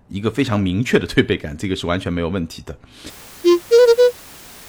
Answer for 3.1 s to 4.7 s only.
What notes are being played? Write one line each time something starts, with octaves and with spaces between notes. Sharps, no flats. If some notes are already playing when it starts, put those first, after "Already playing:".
F4
A#4
B4
A#4
B4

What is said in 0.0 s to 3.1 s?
一个非常明确的推背感，这个是完全没有问题的。